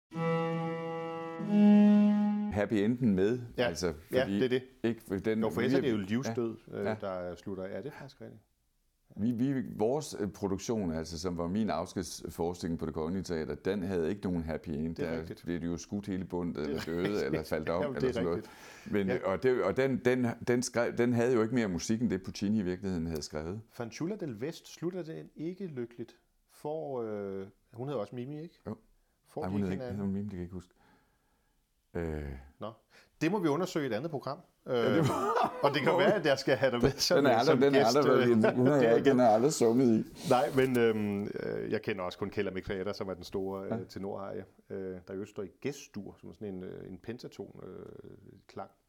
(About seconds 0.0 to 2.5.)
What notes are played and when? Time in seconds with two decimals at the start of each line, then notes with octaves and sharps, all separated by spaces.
0.14 E3
0.58 E3
1.43 G#3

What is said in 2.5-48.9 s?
happy enden med. Ja. altså, Ja, det er det. Ikke, den, Jo, for ellers er det jo livsdød, Ja. ja. Ja. øh, der slutter. Ja, det er faktisk rigtigt. Vi, vi, vores øh, produktion, altså, som var min afskedsforestilling på det kongelige teater, den havde ikke nogen happy end. Det er Der rigtigt. blev de jo skudt hele bundet, eller rigtigt. døde, eller faldt om, Jamen, er eller sådan noget. rigtigt. Men, Ja. Og, det, og den, den, den, skrev, den havde jo ikke mere musik, end det Puccini i virkeligheden havde skrevet. Fanciulla del Vest slutter den ikke lykkeligt. For, øh, hun hedder også Mimi, ikke? Jo. Får Ej, de hun ikke hun mime, det kan jeg ikke huske. Øh, Nå. Det må vi undersøge i et andet program. Øh, og det kan være, at jeg skal have dig med som, den er aldrig, som den er gæst. aldrig, øh, været- hun er, derigennem. den er aldrig sunget i. Nej, men øhm, øh, jeg kender også kun Kella McFader, som er den store øh, tenorhaje, øh, der jo står i gæstdur, som er sådan en, øh, en pentaton øh, klang.